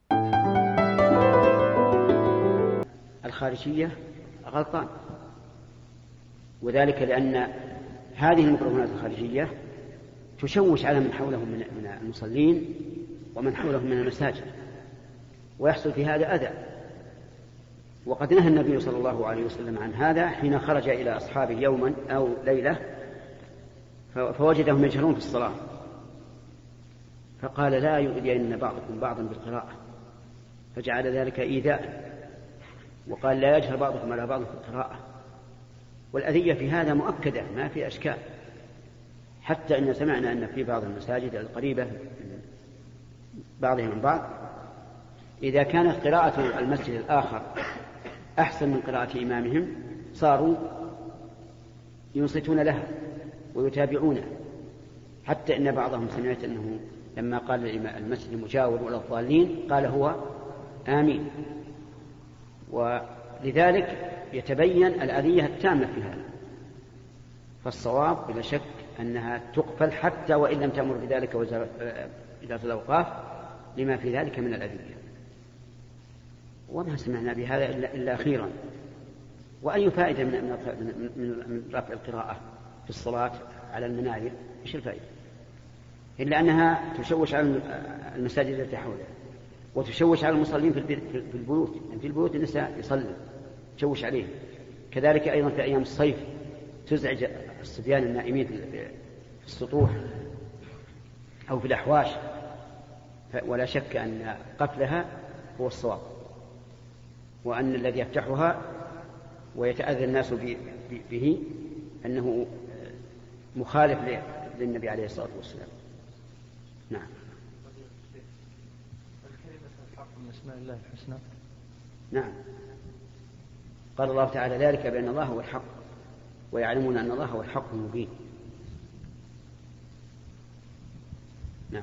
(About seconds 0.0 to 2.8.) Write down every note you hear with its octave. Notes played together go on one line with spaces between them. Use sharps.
A2 G5
G5
G3
F#5
G3 E5
D5
A2 B4
C5
B4
A2 C5
C5
B3 B4
F#4
A2 E4
F#4
G3 G4
A4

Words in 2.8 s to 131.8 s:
الخارجية غلطان. وذلك لأن هذه الميكروفونات الخارجية تشوش على من حولهم من المصلين ومن حولهم من المساجد. ويحصل في هذا أذى. وقد نهى النبي صلى الله عليه وسلم عن هذا حين خرج إلى أصحابه يوما أو ليلة فوجدهم يجهرون في الصلاة. فقال لا يؤذين بعضكم بعضا بالقراءة. فجعل ذلك إيذاء وقال لا يجهر بعضكم على بعض في القراءة. والأذية في هذا مؤكدة ما في أشكال. حتى أن سمعنا أن في بعض المساجد القريبة بعضهم من بعض إذا كانت قراءة المسجد الآخر أحسن من قراءة إمامهم صاروا ينصتون لها ويتابعونه حتى إن بعضهم سمعت أنه لما قال المسجد المجاور ولا الضالين قال هو آمين. ولذلك يتبين الآلية التامة في هذا. فالصواب بلا شك أنها تقفل حتى وإن لم تأمر بذلك إدارة الأوقاف لما في ذلك من الأذية وما سمعنا بهذا إلا, إلا أخيرا. وأي فائدة من من رفع القراءة في الصلاة على المنابر إيش الفائدة؟ إلا أنها تشوش على المساجد التي حولها وتشوش على المصلين في البيوت يعني في البيوت النساء يصلي تشوش عليهم. كذلك أيضا في أيام الصيف تزعج الصبيان النائمين في السطوح أو في الأحواش ولا شك أن قتلها هو الصواب وأن الذي يفتحها ويتأذى الناس به أنه مخالف للنبي عليه الصلاة والسلام. نعم. من أسماء الله الحسنى نعم. قال الله تعالى ذلك بأن الله هو الحق ويعلمون أن الله هو الحق المبين. نعم.